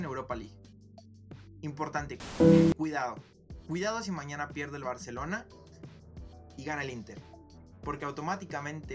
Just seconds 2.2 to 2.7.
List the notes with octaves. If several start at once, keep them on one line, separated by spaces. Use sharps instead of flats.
G2 E3 B4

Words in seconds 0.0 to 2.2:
en Europa League. Importante,